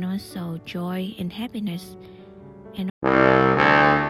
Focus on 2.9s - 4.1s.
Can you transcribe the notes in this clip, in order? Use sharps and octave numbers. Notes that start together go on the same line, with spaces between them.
C2
D2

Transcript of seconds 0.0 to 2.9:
also joy and happiness. And